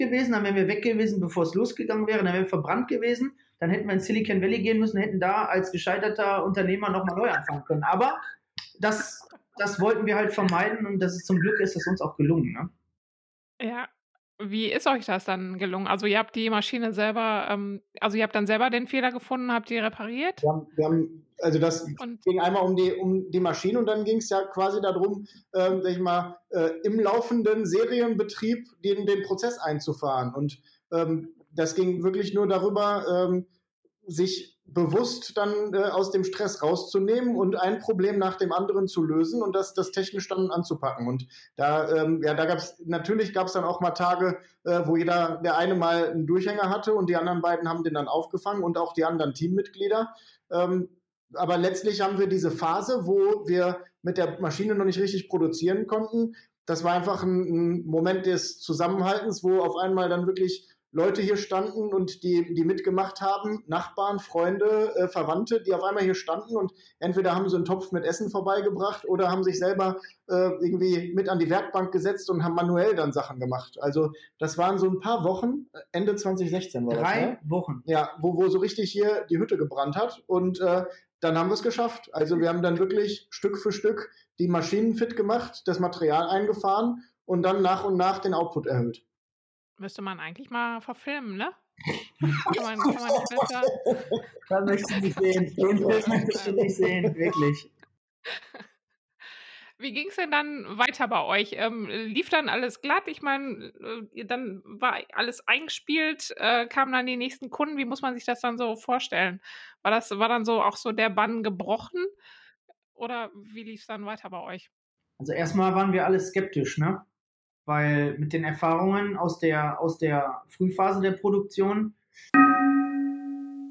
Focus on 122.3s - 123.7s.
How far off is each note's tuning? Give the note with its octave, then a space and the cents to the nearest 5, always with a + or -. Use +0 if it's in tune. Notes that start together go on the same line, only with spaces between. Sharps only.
C#4 -5